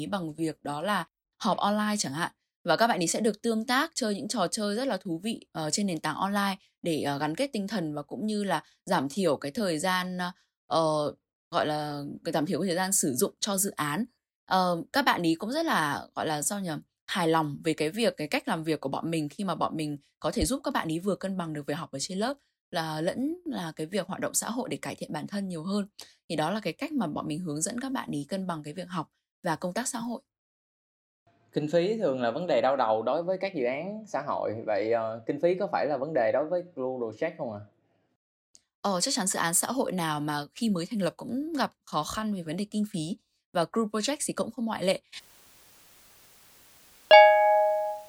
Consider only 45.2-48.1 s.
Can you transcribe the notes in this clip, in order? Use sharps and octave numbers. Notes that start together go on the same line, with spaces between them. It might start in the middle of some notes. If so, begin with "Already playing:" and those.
D#5 G#5